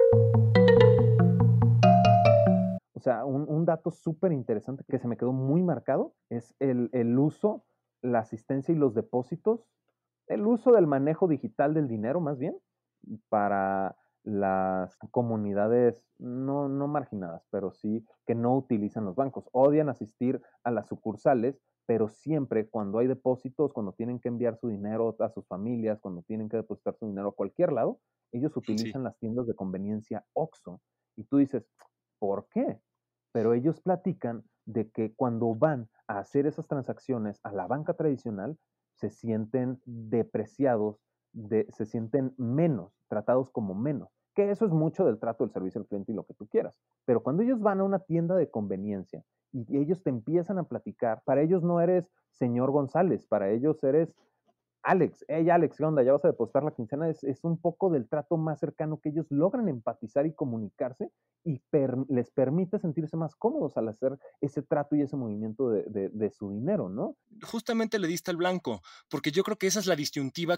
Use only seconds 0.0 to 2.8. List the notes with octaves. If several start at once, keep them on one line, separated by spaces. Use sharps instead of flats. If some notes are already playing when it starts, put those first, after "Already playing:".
Already playing: A#4 C5
A2
A2
F#3 B4
A#4
A#2 A4 B4
A#2
F3
A#2
A#2
F#3 D#5 F5
A2 D#5 F5
A2 D5 E5
F#3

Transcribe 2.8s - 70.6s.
o sea, un, un dato súper interesante que se me quedó muy marcado es el, el uso la asistencia y los depósitos, el uso del manejo digital del dinero más bien, para las comunidades no, no marginadas, pero sí que no utilizan los bancos. Odian asistir a las sucursales, pero siempre cuando hay depósitos, cuando tienen que enviar su dinero a sus familias, cuando tienen que depositar su dinero a cualquier lado, ellos utilizan las tiendas de conveniencia OXO. Y tú dices, ¿por qué? Pero ellos platican de que cuando van a hacer esas transacciones a la banca tradicional, se sienten depreciados, se sienten menos, tratados como menos. Que eso es mucho del trato del servicio al cliente y lo que tú quieras. Pero cuando ellos van a una tienda de conveniencia y ellos te empiezan a platicar, para ellos no eres señor González, para ellos eres Alex, hey Alex, ¿qué onda? Ya vas a depositar la quincena. Es, un poco del trato más cercano que ellos logran empatizar y comunicarse y les permite sentirse más cómodos al hacer ese trato y ese movimiento de, su dinero, ¿no? Justamente le diste al blanco, porque yo creo que esa es la disyuntiva